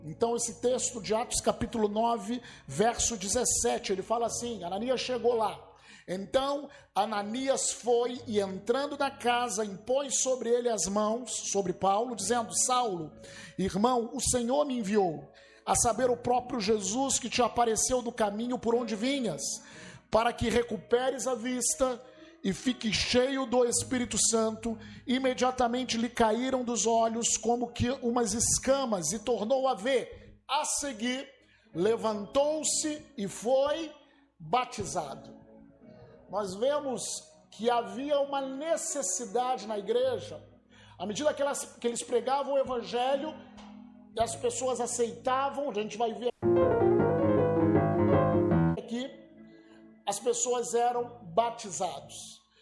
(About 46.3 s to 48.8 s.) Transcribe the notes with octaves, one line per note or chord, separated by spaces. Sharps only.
A#2 F3
C5
B1 B4
A#4
A#2 F3 G4
G#4
G#1 A#4
B4
G#2 E3 C#5
C5
G#1 B4
G#2 E3
G#1
G#2 F3
C#5
G#1 C5
G#2 F3
E2